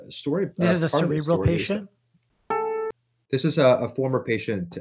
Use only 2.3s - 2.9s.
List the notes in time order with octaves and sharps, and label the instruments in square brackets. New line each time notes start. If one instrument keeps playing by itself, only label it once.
[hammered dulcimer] A4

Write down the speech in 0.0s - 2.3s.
story. This is a cerebral patient.